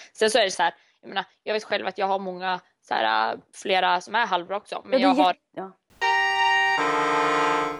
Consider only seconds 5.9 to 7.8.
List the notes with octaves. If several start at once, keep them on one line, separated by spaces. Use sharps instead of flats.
G4 A#5
D3 D#3 F3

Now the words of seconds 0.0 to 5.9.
Sen så är det så här, jag menar, jag vet själv att jag har många, så här, flera som är halvbra också. Men ja, jag har, ja.